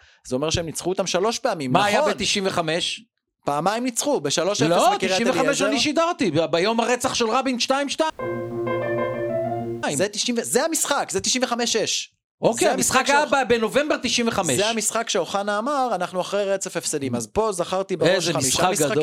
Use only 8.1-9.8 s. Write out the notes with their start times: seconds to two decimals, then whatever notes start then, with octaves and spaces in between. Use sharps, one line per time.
8.19 A#2 C5
8.35 A#2
8.51 A#2
8.66 A#2 C5
8.82 A#2 D5
8.98 A#2 C5
9.14 A#2 D5
9.29 A#2 E5
9.44 A#2 F5
9.60 A#2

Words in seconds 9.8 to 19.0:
זה 90 ו- זה המשחק זה 95-6 אוקיי, זה המשחק היה. ב- בנובמבר 95. זה המשחק שאוחנה אמר אנחנו אחרי רצף הפסדים אז פה זכרתי בראש חמישה משחק גדול.